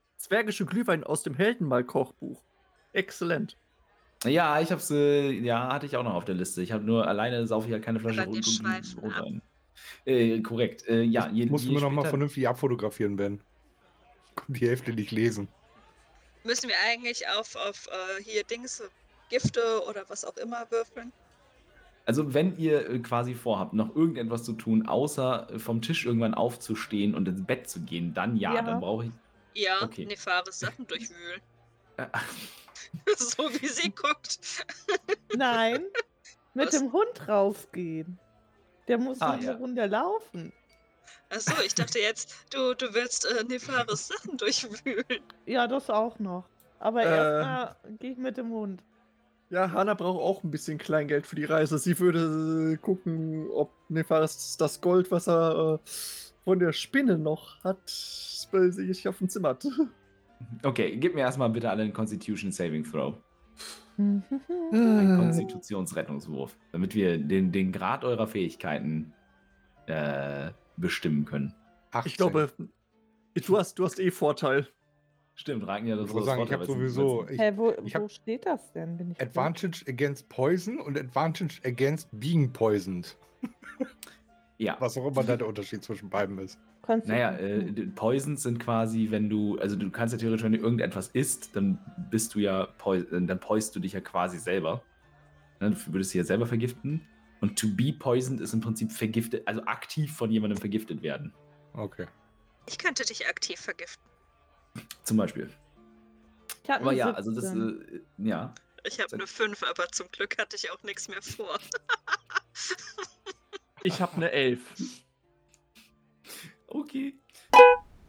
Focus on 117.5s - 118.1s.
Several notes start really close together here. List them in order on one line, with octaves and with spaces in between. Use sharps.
B5 G#5 B4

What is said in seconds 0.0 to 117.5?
zwergische Glühwein aus dem Heldenmal-Kochbuch. Exzellent. Ja, ich hab's, äh, ja, hatte ich auch noch auf der Liste. Ich habe nur alleine saufe ich halt keine Flasche wir Rot- Rotwein. Äh, korrekt. Äh, ja, je, Musst du je mir nochmal vernünftig abfotografieren, Ben. konnte die Hälfte nicht lesen. Müssen wir eigentlich auf, auf äh, hier Dings, Gifte oder was auch immer würfeln? Also, wenn ihr äh, quasi vorhabt, noch irgendetwas zu tun, außer vom Tisch irgendwann aufzustehen und ins Bett zu gehen, dann ja, Ja. dann brauche ich. Ja, Okay. Nefaris Sachen durchwühlen. So wie sie guckt. Nein, mit Was? dem Hund rausgehen. Der muss Ah, eine ja. Runde laufen. Achso, ich dachte jetzt, du, du willst äh, Nefaris Sachen durchwühlen. Ja, das auch noch. Aber Äh. erstmal gehe ich mit dem Hund. Ja, Hanna braucht auch ein bisschen Kleingeld für die Reise. Sie würde äh, gucken, ob Nefaris das Gold, was er äh, von der Spinne noch hat, bei sich auf dem Zimmer hat. Okay, gib mir erstmal bitte alle einen Constitution Saving Throw. Ein. Konstitutionsrettungswurf, damit wir den, den Grad eurer Fähigkeiten äh, bestimmen können. 18. Ich glaube, du hast, du hast eh Vorteil. Stimmt, Ragnar, das ich muss sagen, ich habe sowieso ich, Hä, wo, ich hab- wo steht das denn? Bin ich Advantage against Poison und Advantage against being poisoned. Ja. Was auch immer da der Unterschied zwischen beiden ist. Kannst du- Naja, äh, Poisons sind quasi, wenn du, also du kannst ja theoretisch, wenn du irgendetwas isst, dann bist du ja, äh, dann poist du dich ja quasi selber. Ne, Du würdest dich ja selber vergiften. Und to be poisoned ist im Prinzip vergiftet, also aktiv von jemandem vergiftet werden. Okay. Ich könnte dich aktiv vergiften. Zum Beispiel. Ich Aber ja, also das, 17. äh, ja. Ich habe eine 5, aber zum Glück hatte ich auch nichts mehr vor. Ich habe eine Elf. Okay.